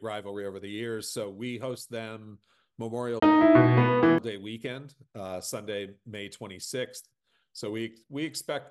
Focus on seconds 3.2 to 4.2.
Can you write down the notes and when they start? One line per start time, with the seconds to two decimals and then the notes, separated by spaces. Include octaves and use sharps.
3.22 D#4
3.41 E4
3.55 B2
3.77 B3
4.03 E3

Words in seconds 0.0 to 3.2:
rivalry over the years. So we host them Memorial